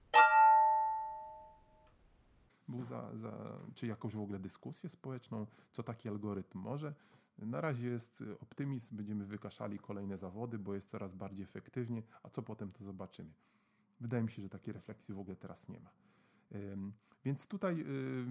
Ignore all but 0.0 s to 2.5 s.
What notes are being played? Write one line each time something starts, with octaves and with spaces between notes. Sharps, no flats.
D#5 A5 D6 F6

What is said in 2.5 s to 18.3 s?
był za, za czy jakąś w ogóle dyskusję społeczną, co taki algorytm może. Na razie jest optymizm, będziemy wykaszali kolejne zawody, bo jest coraz bardziej efektywnie, a co potem to zobaczymy. Wydaje mi się, że takiej refleksji w ogóle teraz nie ma. Więc tutaj,